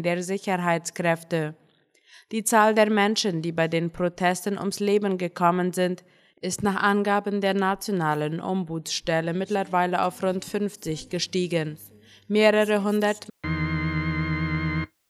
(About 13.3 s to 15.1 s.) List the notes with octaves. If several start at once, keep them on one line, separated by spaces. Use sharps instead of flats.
E2 D#3 C6